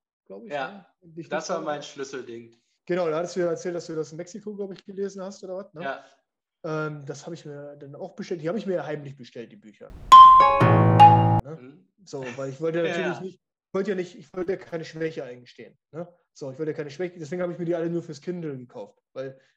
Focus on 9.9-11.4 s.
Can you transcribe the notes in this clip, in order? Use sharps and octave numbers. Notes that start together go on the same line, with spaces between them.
C6
C#5 G#5
A1 B2
G#5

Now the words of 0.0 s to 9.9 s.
Glaube ich. Ja, ne? das war mein Schlüsselding. Genau, da hattest du ja erzählt, dass du das in Mexiko, glaube ich, gelesen hast oder was? Ne? Ja. Ähm, das habe ich mir dann auch bestellt. Die habe ich mir ja heimlich bestellt, die Bücher.